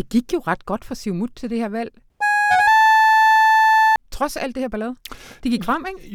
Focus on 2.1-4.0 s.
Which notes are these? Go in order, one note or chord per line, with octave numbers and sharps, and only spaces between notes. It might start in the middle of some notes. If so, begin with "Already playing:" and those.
G#5
F#5
G#5
A5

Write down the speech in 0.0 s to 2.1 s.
Det gik jo ret godt for Siumut til det her valg